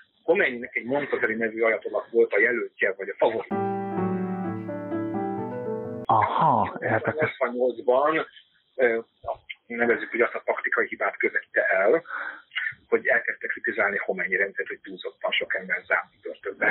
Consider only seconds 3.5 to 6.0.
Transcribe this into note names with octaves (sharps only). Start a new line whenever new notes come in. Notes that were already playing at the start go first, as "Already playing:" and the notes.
A2 G3 G4
E4
A2 F#3 F#4
A2 E4
D4
A2 E4
G3 G4
B2 A4
B4
A3 A4
B2